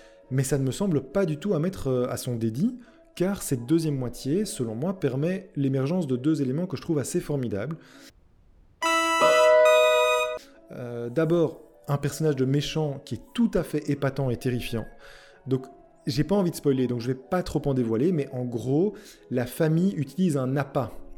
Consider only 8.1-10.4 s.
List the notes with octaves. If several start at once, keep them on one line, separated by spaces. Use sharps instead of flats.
E4 B5 E6
B4 D#5
D#6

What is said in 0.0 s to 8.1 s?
mais ça ne me semble pas du tout à mettre euh, à son dédit, car cette deuxième moitié, selon moi, permet l'émergence de deux éléments que je trouve assez formidables.